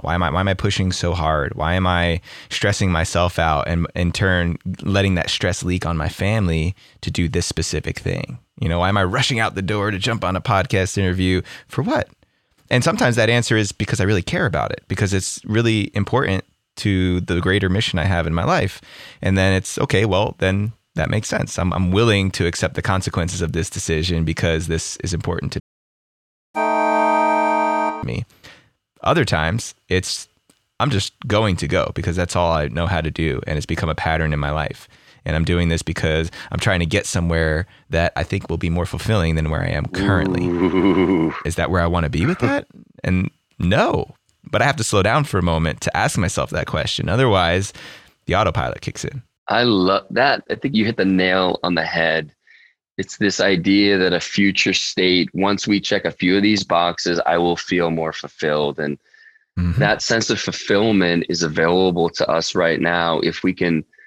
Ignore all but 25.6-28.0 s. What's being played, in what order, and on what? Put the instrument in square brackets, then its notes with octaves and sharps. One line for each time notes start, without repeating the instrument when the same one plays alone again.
[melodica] A3 D#4 G5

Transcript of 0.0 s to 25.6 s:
Why am I why am I pushing so hard? Why am I stressing myself out and in turn letting that stress leak on my family to do this specific thing? You know, why am I rushing out the door to jump on a podcast interview for what? And sometimes that answer is because I really care about it, because it's really important to the greater mission I have in my life. And then it's okay, well, then that makes sense. I'm, I'm willing to accept the consequences of this decision because this is important to